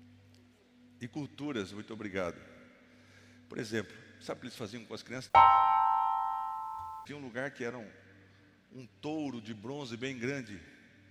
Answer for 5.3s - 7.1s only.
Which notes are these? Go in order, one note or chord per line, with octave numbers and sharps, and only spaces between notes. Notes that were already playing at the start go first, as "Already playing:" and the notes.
G5 A5 A#5 C6 E6 C#7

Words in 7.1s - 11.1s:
Tinha um lugar que era um, um touro de bronze bem grande.